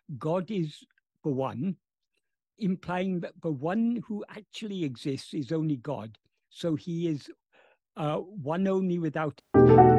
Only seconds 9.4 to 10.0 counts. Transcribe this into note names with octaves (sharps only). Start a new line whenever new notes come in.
E2 B2 A3 D#4 G4
A4
F#4